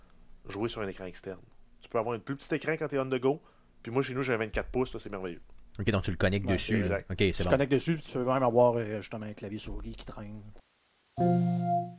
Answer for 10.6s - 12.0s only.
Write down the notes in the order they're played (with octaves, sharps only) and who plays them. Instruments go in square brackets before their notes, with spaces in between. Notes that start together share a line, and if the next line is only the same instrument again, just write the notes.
[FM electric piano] B2 F3 [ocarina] F5